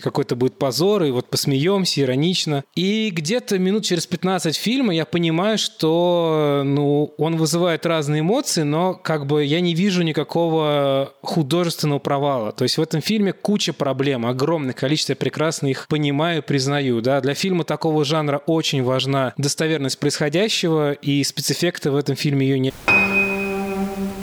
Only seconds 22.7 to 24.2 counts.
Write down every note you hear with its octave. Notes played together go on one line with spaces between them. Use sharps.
G3 D#7